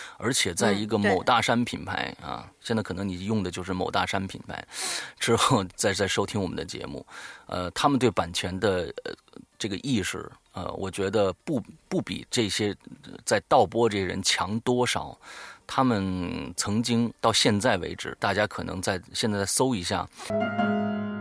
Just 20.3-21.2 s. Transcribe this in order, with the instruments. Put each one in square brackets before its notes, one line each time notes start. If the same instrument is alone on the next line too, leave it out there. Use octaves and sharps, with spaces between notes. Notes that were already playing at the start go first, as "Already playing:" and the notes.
Already playing: [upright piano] G#2 E5
G#3 F5
G#3 F5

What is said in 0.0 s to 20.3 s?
而且在一个某大山品牌啊，现在可能你用的就是某大山品牌，之后再再收听我们的节目，呃，他们对版权的呃这个意识，呃，我觉得不不比这些在盗播这些人强多少。他们曾经到现在为止，大家可能在现在搜一下，